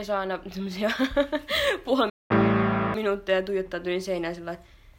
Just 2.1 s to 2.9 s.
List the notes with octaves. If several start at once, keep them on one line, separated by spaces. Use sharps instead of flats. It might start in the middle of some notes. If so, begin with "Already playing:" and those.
A1 A2 G3